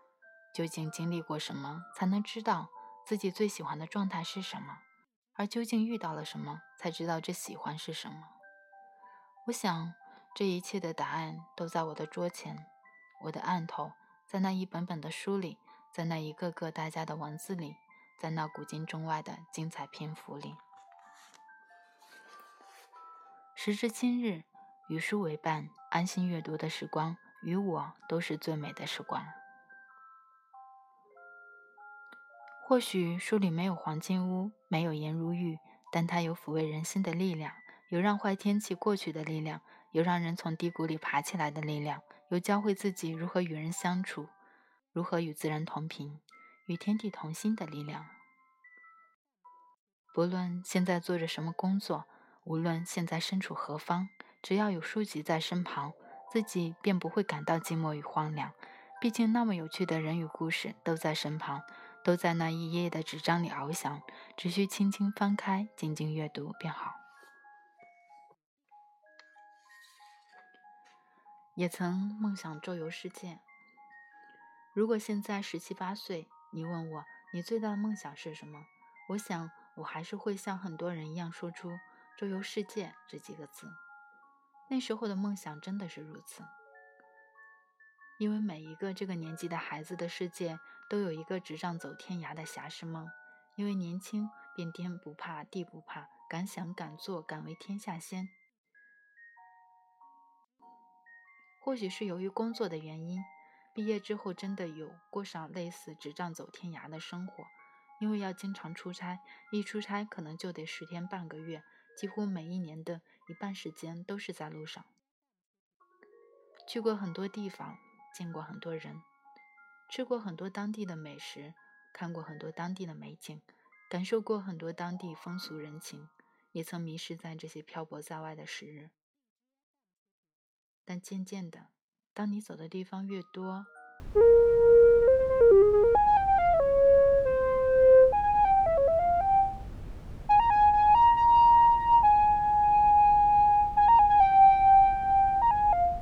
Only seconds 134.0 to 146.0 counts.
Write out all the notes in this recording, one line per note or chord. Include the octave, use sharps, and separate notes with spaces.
G#4
A#4
A#4
C5
C5
C5
A#4
G4
G#4
G#4
A#4
G#5
G#5
G5
G5
F5
E5
C#5
C5
G#5
G#5
G#5
G5
G5
E5
C#5
E5
F5
G5
G#5
A#5
G#5
G#5
A#5
A#5
G#5
G#5
A#5
G#5
G#5
G5
A#5
G#5
F5